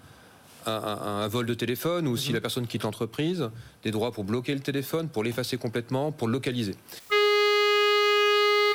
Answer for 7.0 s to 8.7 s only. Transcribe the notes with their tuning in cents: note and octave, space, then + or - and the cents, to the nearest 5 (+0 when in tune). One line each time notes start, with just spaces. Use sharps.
G#4 -5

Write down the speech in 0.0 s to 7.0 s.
un, vol de téléphone ou si mhm. la personne quitte l'entreprise, des droits pour bloquer le téléphone, pour l'effacer complètement, pour le localiser.